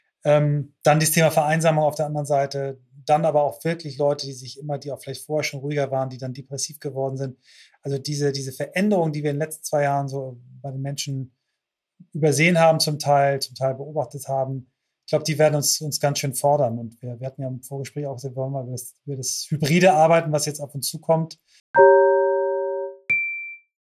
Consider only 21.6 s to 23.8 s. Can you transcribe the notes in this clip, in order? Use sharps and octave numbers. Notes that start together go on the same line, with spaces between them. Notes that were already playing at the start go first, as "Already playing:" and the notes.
G4 C#5 A#5 G6
D7